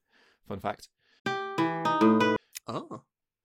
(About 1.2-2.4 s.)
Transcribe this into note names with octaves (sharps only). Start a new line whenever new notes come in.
G4
E3
D#4
A2
B4